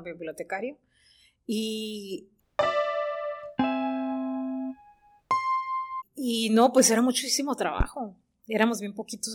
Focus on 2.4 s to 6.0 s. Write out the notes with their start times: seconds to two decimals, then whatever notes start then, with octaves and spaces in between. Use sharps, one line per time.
2.59 D5 E5
3.59 C4 E5 G#5
5.31 C6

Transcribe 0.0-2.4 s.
bibliotecario. Y,